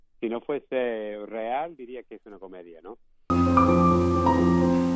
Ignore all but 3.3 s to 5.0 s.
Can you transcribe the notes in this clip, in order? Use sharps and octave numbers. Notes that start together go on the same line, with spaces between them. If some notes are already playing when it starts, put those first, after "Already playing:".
Already playing: F2 D#6
C4
D6
F3
F2
C4
A#5
F3
C4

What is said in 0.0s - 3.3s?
si no fuese real, diría que es una comedia, ¿no?